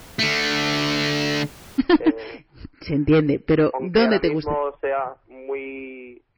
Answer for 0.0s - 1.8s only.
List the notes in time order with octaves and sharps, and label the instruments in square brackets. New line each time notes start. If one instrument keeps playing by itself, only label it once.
[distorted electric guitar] D3 A3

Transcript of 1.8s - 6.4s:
Eh, se entiende pero dónde te gusta sea muy